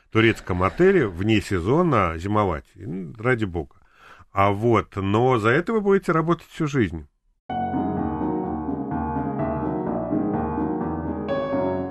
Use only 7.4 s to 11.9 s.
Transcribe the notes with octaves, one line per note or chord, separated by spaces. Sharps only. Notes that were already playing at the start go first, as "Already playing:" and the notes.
F#1 F#5
F#2 D#3 G#3
D#2
D#3 F#3
D#2
C#3 G#3
D#2
C#3 G#3
D#2 E5
D#3 F#3
A#1
G#2 D#3 G#3
D#2
D#3 F#3
E2
D#3 G#3
G#1 C#5
F#2 C#3 F#3